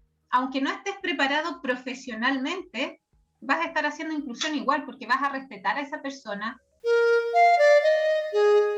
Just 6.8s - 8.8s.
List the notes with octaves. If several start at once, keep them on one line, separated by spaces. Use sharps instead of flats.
A#4
F5
D5
D#5
G#4